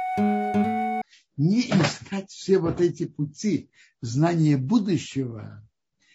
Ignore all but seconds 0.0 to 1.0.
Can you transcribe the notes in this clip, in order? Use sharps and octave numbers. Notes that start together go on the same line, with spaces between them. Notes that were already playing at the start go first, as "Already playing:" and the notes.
Already playing: F#5
G#3
G#3
A3